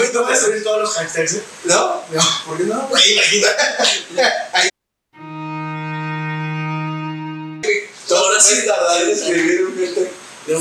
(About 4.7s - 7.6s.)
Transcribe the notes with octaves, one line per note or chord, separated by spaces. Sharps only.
D#3 D#4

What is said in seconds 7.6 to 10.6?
güey, ahora sí tardar en escribir un gente. Pero,